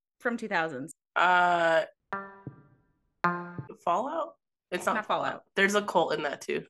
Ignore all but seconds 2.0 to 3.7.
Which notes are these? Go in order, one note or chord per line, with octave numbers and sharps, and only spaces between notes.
G3
F3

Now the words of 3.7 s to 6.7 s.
Fallout? It's not, Not Fallout. There's a cult in that too.